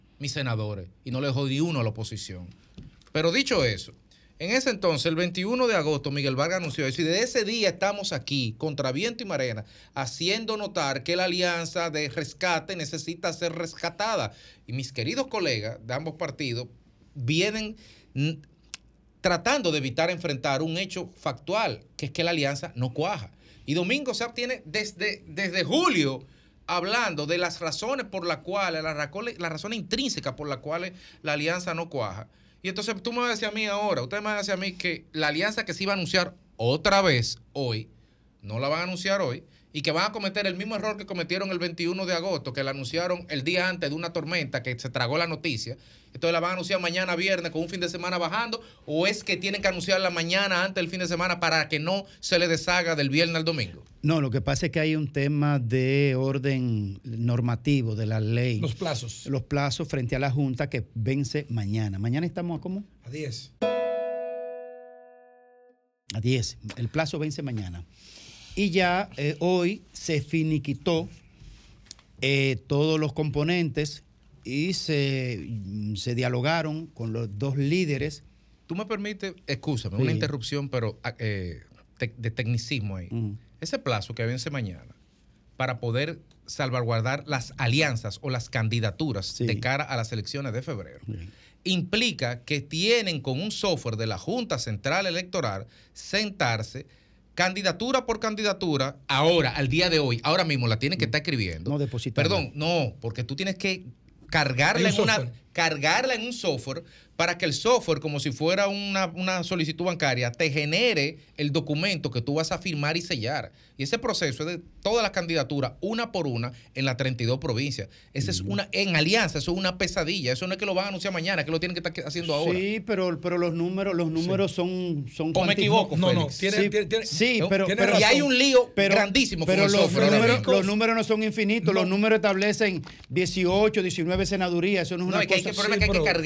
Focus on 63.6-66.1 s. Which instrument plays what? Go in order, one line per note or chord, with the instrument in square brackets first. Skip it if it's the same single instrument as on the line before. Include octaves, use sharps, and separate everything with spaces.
[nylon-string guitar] B3 B4 E5